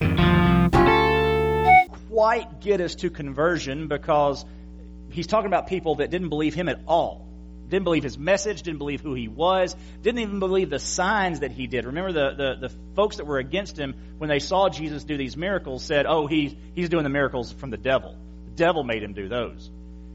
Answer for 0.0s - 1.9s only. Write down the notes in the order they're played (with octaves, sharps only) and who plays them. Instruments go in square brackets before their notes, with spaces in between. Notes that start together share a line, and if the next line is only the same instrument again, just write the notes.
[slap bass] F2 G#2 D#3
[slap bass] G1 D#2 [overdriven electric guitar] F3
[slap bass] C2
[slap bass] F1 B1 [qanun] C#4 F4 G4
[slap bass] D2 [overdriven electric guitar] A4
[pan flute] F#5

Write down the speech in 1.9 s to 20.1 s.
quite get us to conversion because he's talking about people that didn't believe him at all didn't believe his message, didn't believe who he was, didn't even believe the signs that he did. Remember the, the, the folks that were against him when they saw Jesus do these miracles said, oh, he, he's doing the miracles from the devil. The devil made him do those.